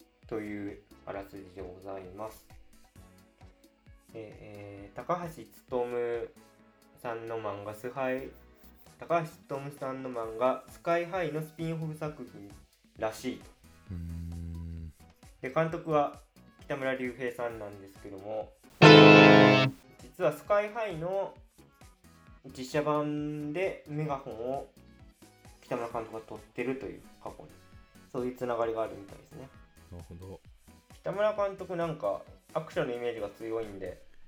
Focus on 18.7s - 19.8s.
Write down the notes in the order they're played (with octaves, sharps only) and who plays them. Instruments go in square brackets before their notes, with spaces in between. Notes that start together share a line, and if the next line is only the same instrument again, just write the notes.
[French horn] G#2 [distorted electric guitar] C3 E5 [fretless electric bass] D#3 [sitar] F4 A4 B4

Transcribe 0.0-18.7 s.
というあらすじでございます。えー高橋勉さんの漫画スハイ高橋勉さんの漫画スカイハイのスピンオフ作品らしいと。で監督は北村隆平さんなんですけども